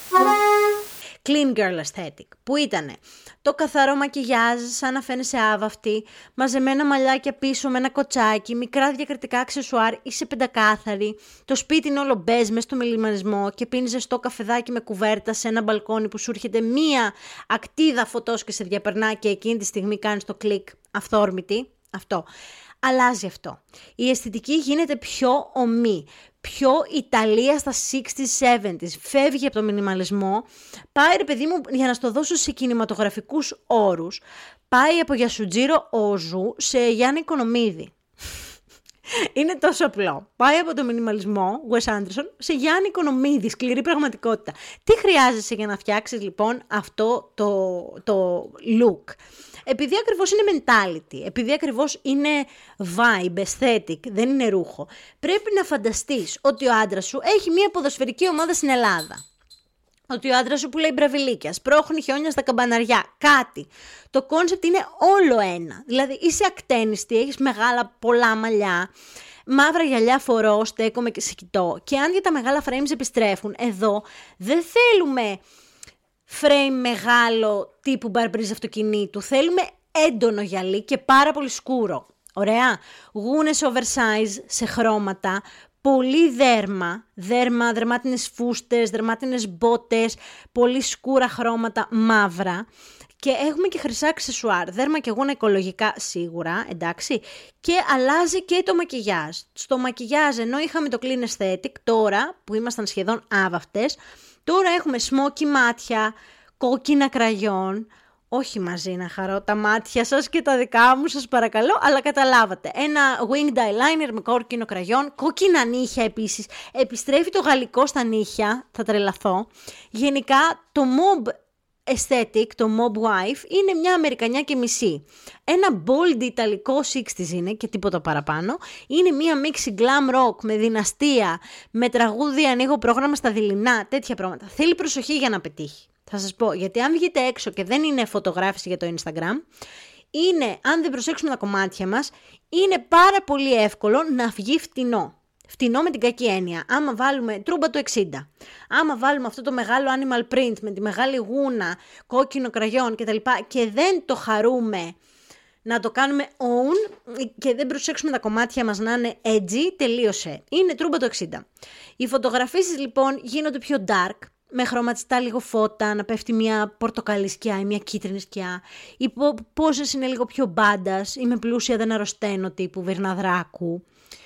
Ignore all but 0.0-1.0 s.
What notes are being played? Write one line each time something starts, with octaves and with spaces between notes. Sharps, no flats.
F#4
C4
G#4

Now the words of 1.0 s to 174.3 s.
clean girl aesthetic, που ήταν το καθαρό μακιγιάζ σαν να φαίνεσαι άβαυτη, μαζεμένα μαλλιάκια πίσω με ένα κοτσάκι, μικρά διακριτικά αξεσουάρ, είσαι πεντακάθαρη, το σπίτι είναι όλο μπες μέσα στο μιλιμανισμό και πίνει ζεστό καφεδάκι με κουβέρτα σε ένα μπαλκόνι που σου έρχεται μία ακτίδα φωτός και σε διαπερνά και εκείνη τη στιγμή κάνεις το κλικ αυθόρμητη. Αυτό αλλάζει αυτό. Η αισθητική γίνεται πιο ομή, πιο Ιταλία στα 60s, 70s. Φεύγει από το μινιμαλισμό, πάει ρε παιδί μου για να στο δώσω σε κινηματογραφικούς όρους, πάει από Γιασουτζίρο Όζου σε Γιάννη Οικονομίδη. Είναι τόσο απλό. Πάει από το μινιμαλισμό, Wes Anderson, σε Γιάννη Οικονομίδη, σκληρή πραγματικότητα. Τι χρειάζεσαι για να φτιάξεις λοιπόν αυτό το, το look; Επειδή ακριβώς είναι mentality, επειδή ακριβώς είναι vibe, aesthetic, δεν είναι ρούχο, πρέπει να φανταστείς ότι ο άντρας σου έχει μια ποδοσφαιρική ομάδα στην Ελλάδα. Ότι ο άντρας σου πουλάει μπραβιλίκια, σπρώχνει χιόνια στα καμπαναριά, κάτι. Το concept είναι όλο ένα. Δηλαδή είσαι ακτένιστη, έχεις μεγάλα πολλά μαλλιά, μαύρα γυαλιά φορώ, στέκομαι και σε κοιτώ. Και αν για τα μεγάλα frames επιστρέφουν, εδώ δεν θέλουμε frame μεγάλο τύπου μπαρμπρίζ αυτοκινήτου. Θέλουμε έντονο γυαλί και πάρα πολύ σκούρο. Ωραία. Γούνες oversize σε χρώματα, πολύ δέρμα, δέρμα, δερμάτινες φούστες, δερμάτινες μπότες, πολύ σκούρα χρώματα μαύρα Και έχουμε και χρυσά αξεσουάρ. Δέρμα και γούνα οικολογικά σίγουρα, εντάξει. Και αλλάζει και το μακιγιάζ. Στο μακιγιάζ, ενώ είχαμε το clean aesthetic, τώρα που ήμασταν σχεδόν άβαυτες, τώρα έχουμε smoky μάτια, κόκκινα κραγιόν, όχι μαζί να χαρώ τα μάτια σας και τα δικά μου σας παρακαλώ, αλλά καταλάβατε. Ένα winged eyeliner με κόκκινο κραγιόν, κόκκινα νύχια επίσης, επιστρέφει το γαλλικό στα νύχια, θα τρελαθώ. Γενικά το mob aesthetic, το mob wife, είναι μια Αμερικανιά και μισή. Ένα bold ιταλικό 60's είναι και τίποτα παραπάνω. Είναι μια μίξη glam rock με δυναστεία, με τραγούδι ανοίγω πρόγραμμα στα δειλινά, τέτοια πράγματα. Θέλει προσοχή για να πετύχει. Θα σας πω, γιατί αν βγείτε έξω και δεν είναι φωτογράφηση για το Instagram, είναι, αν δεν προσέξουμε τα κομμάτια μας, είναι πάρα πολύ εύκολο να βγει φτηνό. Φτηνό με την κακή έννοια. Άμα βάλουμε τρούμπα το 60, άμα βάλουμε αυτό το μεγάλο animal print με τη μεγάλη γούνα, κόκκινο κραγιόν κτλ. και δεν το χαρούμε να το κάνουμε own και δεν προσέξουμε τα κομμάτια μας να είναι edgy, τελείωσε. Είναι τρούμπα το 60. Οι φωτογραφίσεις λοιπόν γίνονται πιο dark, με χρωματιστά λίγο φώτα, να πέφτει μια πορτοκαλί σκιά ή μια κίτρινη σκιά. Οι πόσες είναι λίγο πιο μπάντας ή με πλούσια δεν αρρωσταίνω τύπου Βερναδράκου.